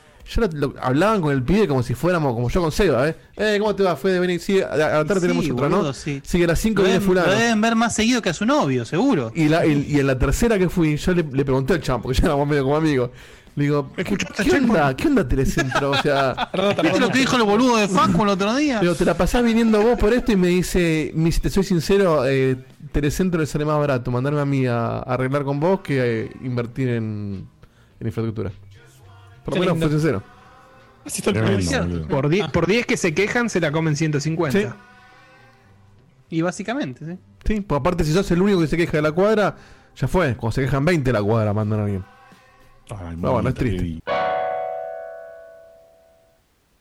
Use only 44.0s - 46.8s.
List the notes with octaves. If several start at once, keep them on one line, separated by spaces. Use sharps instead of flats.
B4 C#5 D5 E5 F#5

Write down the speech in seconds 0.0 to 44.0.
ya lo- lo- hablaban con el pibe como si fuéramos, como yo con Seba, ¿eh? Eh, ¿cómo te va, Fede? Vení, sí, a, a la tarde Sí, tenemos otra, ¿no? sí. Sí, que a las 5 Lo viene fulano. lo deben ver más seguido que a su novio, seguro. Y, la, y, y en la tercera que fui, yo le, le pregunté al champo, que ya éramos medio como amigos. Le digo, ¿qué, qué onda? ¿Qué onda Telecentro? O sea, ¿Viste lo que dijo el boludo de Facu el otro día? Digo, te la pasás viniendo vos por esto y me dice, mi- si te soy sincero, eh, Telecentro le sale más barato mandarme a mí a, a arreglar con vos que eh, invertir en, en infraestructura. Por lo menos fue sincero. Así está el Tremendo. Por 10 por 10 que se quejan, se la comen 150. Sí. Y básicamente, sí. Sí, pues aparte si sos el único que se queja de la cuadra, ya fue. Cuando se quejan 20 de la cuadra mandan a alguien. Ay, No, bueno, es triste.